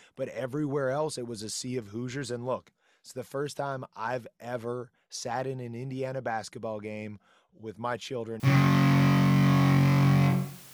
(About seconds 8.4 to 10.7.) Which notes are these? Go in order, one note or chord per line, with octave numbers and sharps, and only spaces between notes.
C#3 F#3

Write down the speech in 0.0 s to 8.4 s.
But everywhere else, it was a sea of Hoosiers. And look, it's the first time I've ever sat in an Indiana basketball game with my children